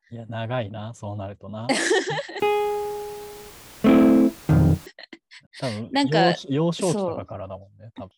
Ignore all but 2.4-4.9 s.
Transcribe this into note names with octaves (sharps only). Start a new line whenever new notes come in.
G#4
A3 C4 E4
B1 F2 D#3